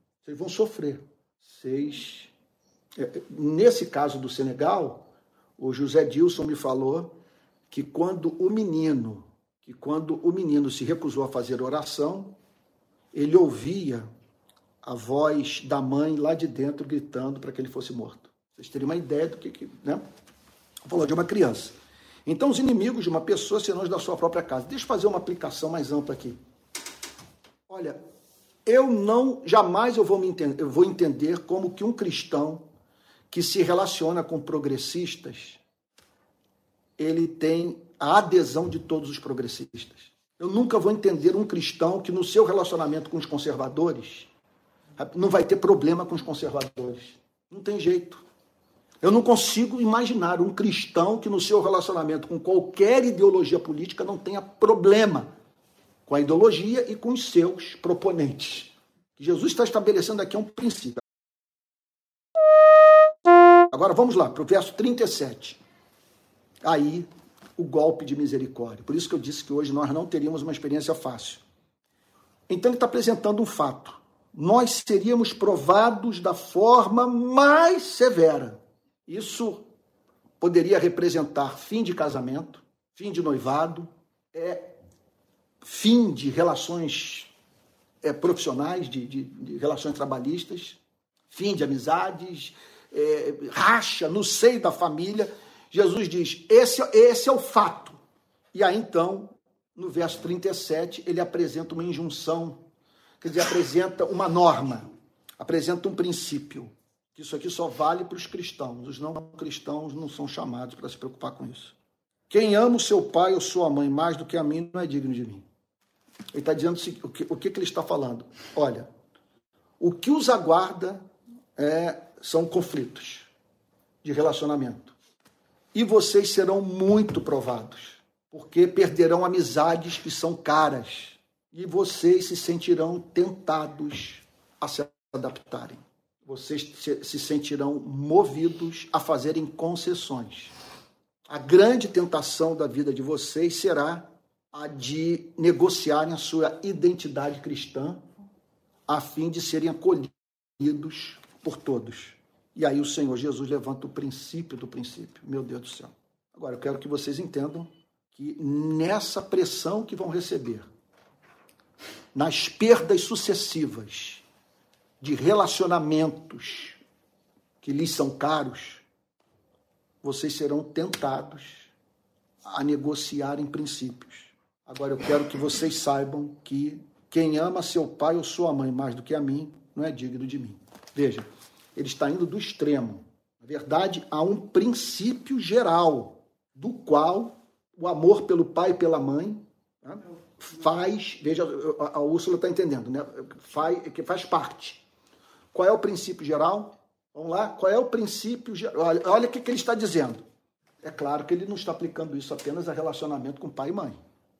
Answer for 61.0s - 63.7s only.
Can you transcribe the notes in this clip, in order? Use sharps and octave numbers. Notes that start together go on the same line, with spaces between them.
D#5
F4